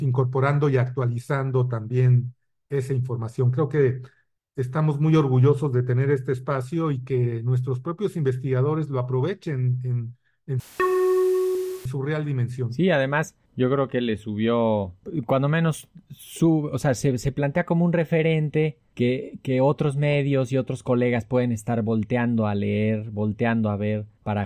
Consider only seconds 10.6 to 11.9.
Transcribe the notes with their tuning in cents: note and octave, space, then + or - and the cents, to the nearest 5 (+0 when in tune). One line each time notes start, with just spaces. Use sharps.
F#4 +5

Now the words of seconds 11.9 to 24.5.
su real dimensión. Sí, además yo creo que le subió, cuando menos, su, o sea, se, se plantea como un referente que, que, otros medios y otros colegas pueden estar volteando a leer, volteando a ver, para